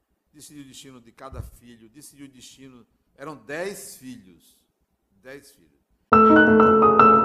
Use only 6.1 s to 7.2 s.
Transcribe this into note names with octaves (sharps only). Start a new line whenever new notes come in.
A3 E6
D#4
F#6
A3
E6
A3
G#4 D#6
A3 E6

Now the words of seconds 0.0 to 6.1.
decidiu o destino de cada filho, decidiu o destino. Eram dez filhos, dez filhos.